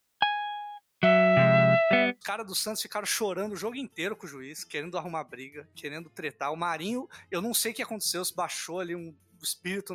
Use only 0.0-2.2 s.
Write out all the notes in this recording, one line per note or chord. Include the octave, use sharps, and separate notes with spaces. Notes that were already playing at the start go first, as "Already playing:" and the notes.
G#5
F#3 E5
C3 F3 G#3
G3 B3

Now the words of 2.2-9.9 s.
caras do Santos ficaram chorando o jogo inteiro com o juiz, querendo arrumar briga, querendo tretar. O Marinho, eu não sei o que aconteceu, se baixou ali um espírito